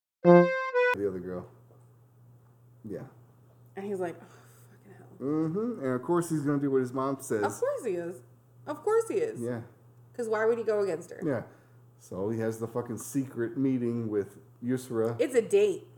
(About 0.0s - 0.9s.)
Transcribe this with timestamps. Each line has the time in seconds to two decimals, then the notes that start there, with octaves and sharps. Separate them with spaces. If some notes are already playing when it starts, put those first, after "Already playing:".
0.25 F3 C5
0.74 B4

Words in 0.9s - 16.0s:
The other girl. Yeah. And he's like, oh, fucking hell. Mm-hmm. And of course he's gonna do what his mom says. Of course he is. Of course he is. Yeah. Because why would he go against her? Yeah. So he has the fucking secret meeting with Yusra. It's a date.